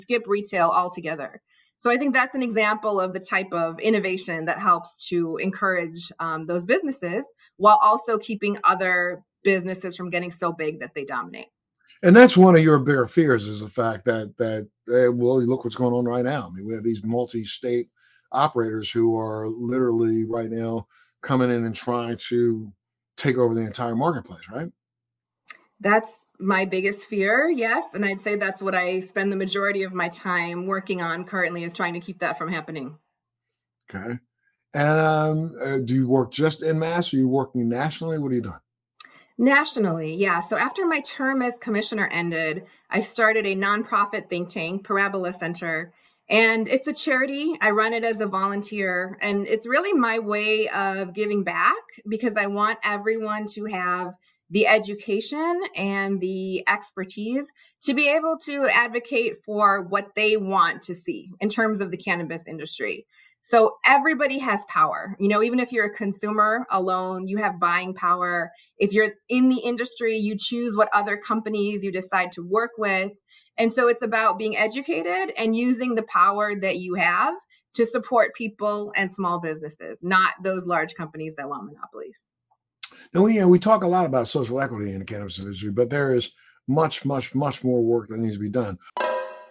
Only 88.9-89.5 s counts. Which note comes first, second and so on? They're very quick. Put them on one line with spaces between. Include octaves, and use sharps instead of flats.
B5 C5 D#5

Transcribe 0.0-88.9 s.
skip retail altogether. So I think that's an example of the type of innovation that helps to encourage um, those businesses while also keeping other businesses from getting so big that they dominate. And that's one of your bigger fears is the fact that that uh, well, look what's going on right now. I mean, we have these multi-state operators who are literally right now coming in and trying to take over the entire marketplace, right? That's my biggest fear, yes. And I'd say that's what I spend the majority of my time working on currently is trying to keep that from happening. Okay. And um, uh, do you work just in Mass? Or are you working nationally? What are you doing? Nationally, yeah. So after my term as commissioner ended, I started a nonprofit think tank, Parabola Center, and it's a charity. I run it as a volunteer, and it's really my way of giving back because I want everyone to have the education and the expertise to be able to advocate for what they want to see in terms of the cannabis industry. So everybody has power. You know, even if you're a consumer alone, you have buying power. If you're in the industry, you choose what other companies you decide to work with. And so it's about being educated and using the power that you have to support people and small businesses, not those large companies that want monopolies. Now, yeah, uh, we talk a lot about social equity in the cannabis industry, but there is much, much, much more work that needs to be done.